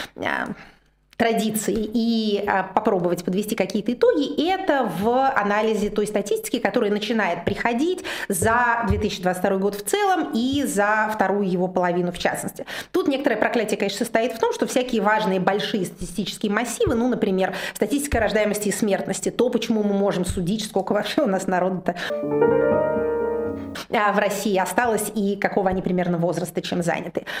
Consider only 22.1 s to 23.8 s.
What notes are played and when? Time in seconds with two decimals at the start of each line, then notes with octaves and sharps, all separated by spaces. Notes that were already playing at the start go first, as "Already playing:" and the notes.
Already playing: A3 D5
22.23 D3
22.31 A4
22.41 A#4
22.47 D2 C5
22.61 D5
22.71 D2 D#5
22.96 D2
23.20 A3
23.44 F#2